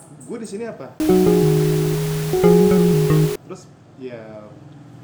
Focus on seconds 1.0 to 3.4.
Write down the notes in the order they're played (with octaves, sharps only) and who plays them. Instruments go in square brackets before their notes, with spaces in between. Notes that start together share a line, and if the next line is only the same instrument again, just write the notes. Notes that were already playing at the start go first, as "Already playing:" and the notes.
Already playing: [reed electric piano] D#4
[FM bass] F#3 [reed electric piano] F#4
[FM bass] F3 [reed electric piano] G#4
[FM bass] D#3
[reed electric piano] F#4
[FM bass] F3 [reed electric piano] G#4
[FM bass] F#3
F#3
F3
D#3
D#3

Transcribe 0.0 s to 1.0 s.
gue di sini apa?